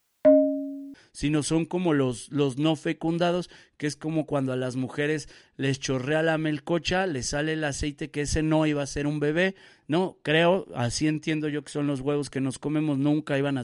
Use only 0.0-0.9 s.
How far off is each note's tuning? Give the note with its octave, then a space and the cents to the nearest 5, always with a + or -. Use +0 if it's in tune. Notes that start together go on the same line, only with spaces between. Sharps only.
C#4 +0 D#5 -20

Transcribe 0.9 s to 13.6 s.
sino son como los, los no fecundados, que es como cuando a las mujeres les chorrea la melcocha, les sale el aceite, que ese no iba a ser un bebé, no, creo, así entiendo yo que son los huevos que nos comemos, nunca iban a